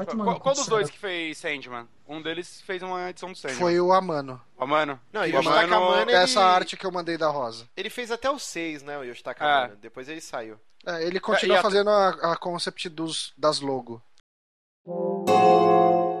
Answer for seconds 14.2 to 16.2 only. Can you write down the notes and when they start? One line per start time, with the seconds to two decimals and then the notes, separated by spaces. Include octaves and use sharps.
14.87 F3 G3
15.27 A2 F3 F#4 G#4 C5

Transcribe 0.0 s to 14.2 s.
Vai tomar Qual, dos dois que fez Sandman? Um deles fez uma edição do Sandman. Foi o Amano. Ó, mano. Não, o e o Yoshitaka Amano, ele- Essa arte que eu mandei da Rosa. Ele fez até o 6, né? O Yoshitaka É. Amano. Depois ele saiu. É, ele continua a- fazendo a, a concept dos, das logo.